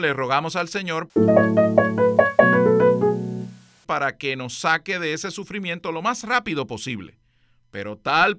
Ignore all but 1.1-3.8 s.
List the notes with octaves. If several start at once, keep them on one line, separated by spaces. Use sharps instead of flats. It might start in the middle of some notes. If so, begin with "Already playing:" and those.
A2 F#3 A3 A4
D#5
C#5
D#5
C#5
B4
C#5
B2 F#3 A3 C#5
B4
A4
B4
G#4